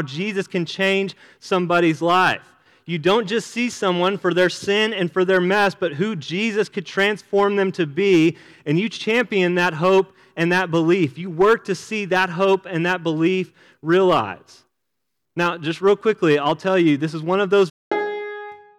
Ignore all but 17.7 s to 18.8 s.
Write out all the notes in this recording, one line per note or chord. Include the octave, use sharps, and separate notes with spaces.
G#4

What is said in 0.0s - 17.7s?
Jesus can change somebody's life. You don't just see someone for their sin and for their mess, but who Jesus could transform them to be, and you champion that hope and that belief. You work to see that hope and that belief realized. Now, just real quickly, I'll tell you, this is one of those